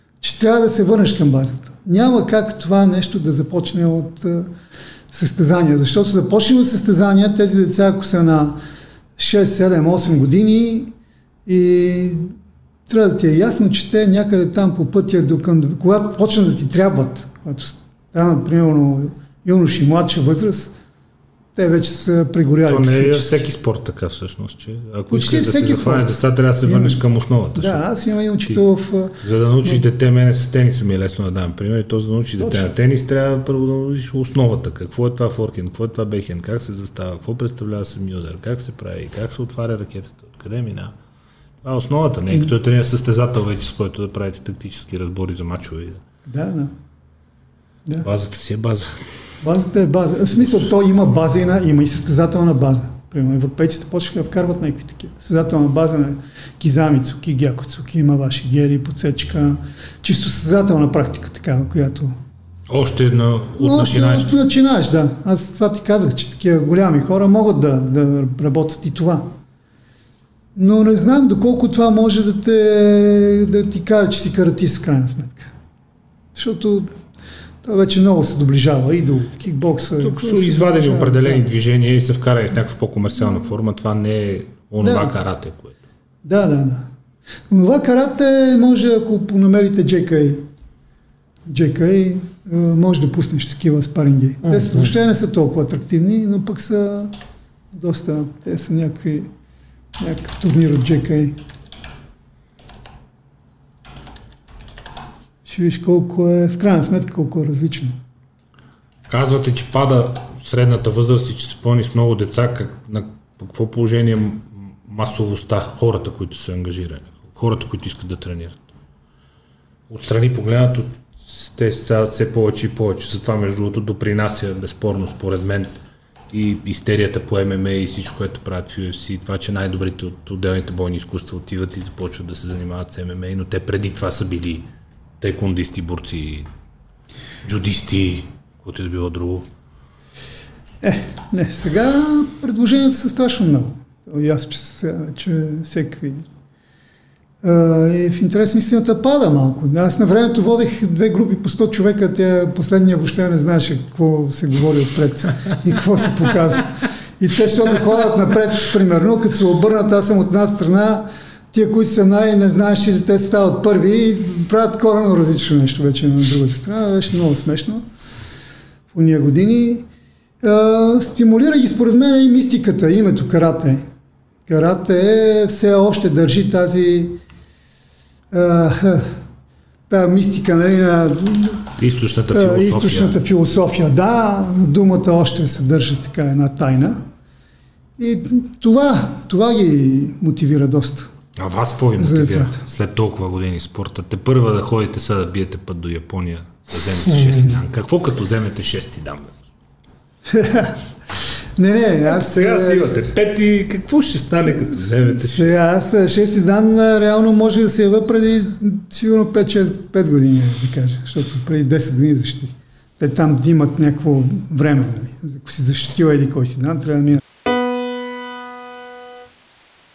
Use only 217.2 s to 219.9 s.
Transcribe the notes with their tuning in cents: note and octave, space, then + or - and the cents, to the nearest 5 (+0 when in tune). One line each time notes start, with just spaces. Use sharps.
B3 -5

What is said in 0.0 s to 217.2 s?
че трябва да се върнеш към базата. Няма как това нещо да започне от състезания, защото започне от състезания, тези деца, ако са на 6, 7, 8 години и трябва да ти е ясно, че те някъде там по пътя, до към, когато почнат да ти трябват, когато станат, примерно, юноши, младша възраст, те вече са прегоряли. То не е всеки спорт така всъщност, че ако Почти искаш да се захванеш деца, трябва да се върнеш към основата. Да, аз имам един учител в... За да научиш дете, мене с тениса ми е лесно да дам пример, и то за да научиш дете на тенис, трябва първо да научиш основата. Какво е това форхенд, какво е това бехенд, как се застава, какво представлява сами удар, как се прави, как се отваря ракетата, откъде минава. Това е основата, не е като е тренер състезател вече, с който да правите тактически разбори за мачове. Да, да. Да. Базата си е база. Базата е база. В смисъл, той има база и на, има и състезателна база. Примерно, европейците почнаха да вкарват някакви такива. Състезателна база на Кизами, Цуки, Гяко, Цуки, има ваши гери, подсечка. Чисто състезателна практика такава, която... Още на, от Но още начинаеш, да. Аз това ти казах, че такива голями хора могат да, да работят и това. Но не знам доколко това може да, те, да ти кара, че си каратист в крайна сметка. Защото това вече много се доближава и до кикбокса. Тук са извадени доближава, определени да. движения и се вкарали в някаква по-комерциална форма. Това не е онова Да. карате, което. Да, да, да. Онова карате може, ако намерите JK, JK, а, може да пуснеш такива спаринги. Те са, въобще не са толкова атрактивни, но пък са доста, те са някакви, някакъв турнир от JK. Ще видиш колко е, в крайна сметка, колко е различно. Казвате, че пада средната възраст и че се пълни с много деца. Как, на какво положение масовостта, хората, които са ангажирани, хората, които искат да тренират? Отстрани погледнато, те стават все повече и повече. Затова, между другото, допринася безспорно, според мен, и истерията по ММА и всичко, което правят в UFC, това, че най-добрите от отделните бойни изкуства отиват и започват да се занимават с ММА, но те преди това са били тайкундисти, борци, джудисти, което и да било друго. Е, не, сега предложенията са страшно много. Аз, че, че всеки и в интерес на истината пада малко. Аз на времето водех две групи по 100 човека, тя последния въобще не знаеше какво се говори отпред и какво се показва. И те, защото ходят напред, примерно, като се обърнат, аз съм от една страна, тия, които са най-не знаещи, те стават първи и правят коренно различно нещо вече на другата страна. Беше много смешно в уния години. А, стимулира ги според мен и мистиката, името карате. Карате все още държи тази а, тази мистика нали, на Източната философия. източната философия. Да, думата още съдържа така една тайна. И това, това ги мотивира доста. А вас какво ви мотивира след толкова години спорта? Те първа да ходите сега да биете път до Япония, да вземете шести дан. Какво като вземете шести дан? Не, не, аз Сега си е, имате пети, какво ще стане като вземете? Сега аз а, шести дан а, реално може да се ява преди сигурно 5-6-5 години, да кажа, защото преди 10 години защитих. Те там имат някакво време, нали? Ако си защитил еди кой си дан, трябва да минат.